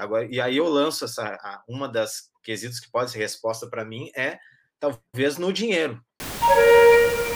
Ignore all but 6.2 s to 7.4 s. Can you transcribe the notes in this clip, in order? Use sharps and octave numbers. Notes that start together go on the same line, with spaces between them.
A#5
C#5
A#4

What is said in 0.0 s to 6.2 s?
Agora, e aí eu lanço essa a, uma das quesitos que pode ser resposta para mim é talvez no dinheiro.